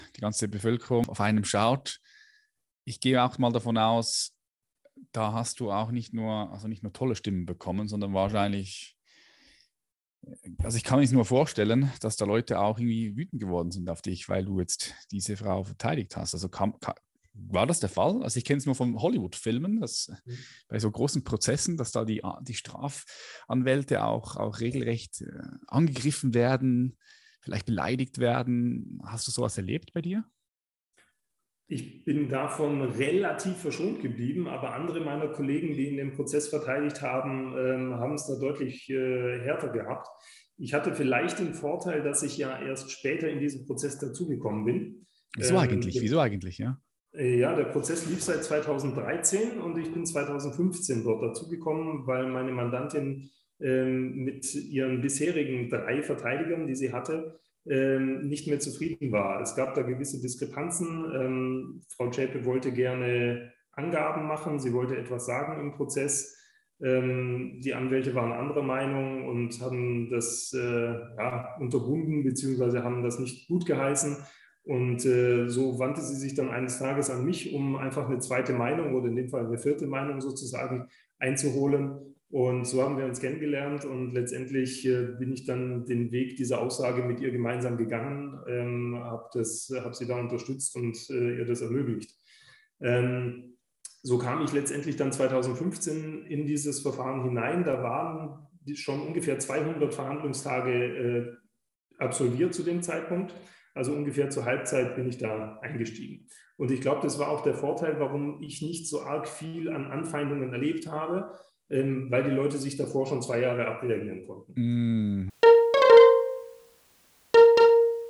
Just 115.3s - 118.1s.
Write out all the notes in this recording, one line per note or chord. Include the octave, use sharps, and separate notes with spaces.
A#4
C#5
C5
A#4
C5
A#4
A#4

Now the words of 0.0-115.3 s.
die ganze Bevölkerung auf einem schaut? Ich gehe auch mal davon aus, da hast du auch nicht nur, also nicht nur tolle Stimmen bekommen, sondern wahrscheinlich also ich kann mir nur vorstellen, dass da Leute auch irgendwie wütend geworden sind auf dich, weil du jetzt diese Frau verteidigt hast. Also kam, kam, war das der Fall? Also ich kenne es nur von Hollywood-Filmen, dass mhm. bei so großen Prozessen, dass da die, die Strafanwälte auch, auch regelrecht äh, angegriffen werden, vielleicht beleidigt werden. Hast du sowas erlebt bei dir? Ich bin davon relativ verschont geblieben, aber andere meiner Kollegen, die in dem Prozess verteidigt haben, ähm, haben es da deutlich äh, härter gehabt. Ich hatte vielleicht den Vorteil, dass ich ja erst später in diesen Prozess dazugekommen bin. Wieso ähm, eigentlich? Wieso eigentlich, ja? Äh, ja, der Prozess lief seit 2013 und ich bin 2015 dort dazugekommen, weil meine Mandantin ähm, mit ihren bisherigen drei Verteidigern, die sie hatte, nicht mehr zufrieden war. Es gab da gewisse Diskrepanzen. Ähm, Frau Zschäpe wollte gerne Angaben machen, sie wollte etwas sagen im Prozess. Ähm, die Anwälte waren anderer Meinung und haben das äh, ja, unterbunden beziehungsweise haben das nicht gut geheißen. Und äh, so wandte sie sich dann eines Tages an mich, um einfach eine zweite Meinung oder in dem Fall eine vierte Meinung sozusagen einzuholen. Und so haben wir uns kennengelernt und letztendlich äh, bin ich dann den Weg dieser Aussage mit ihr gemeinsam gegangen, ähm, habe hab sie da unterstützt und äh, ihr das ermöglicht. Ähm, so kam ich letztendlich dann 2015 in dieses Verfahren hinein. Da waren schon ungefähr 200 Verhandlungstage äh, absolviert zu dem Zeitpunkt. Also ungefähr zur Halbzeit bin ich da eingestiegen. Und ich glaube, das war auch der Vorteil, warum ich nicht so arg viel an Anfeindungen erlebt habe, ähm, weil die Leute sich davor schon zwei Jahre abreagieren konnten. Mm,